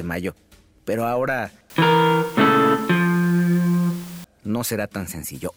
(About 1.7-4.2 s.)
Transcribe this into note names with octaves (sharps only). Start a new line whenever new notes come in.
E3 A#4
A#2 C#3 A3 E4 A4
F3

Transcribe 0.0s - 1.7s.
de mayo. Pero ahora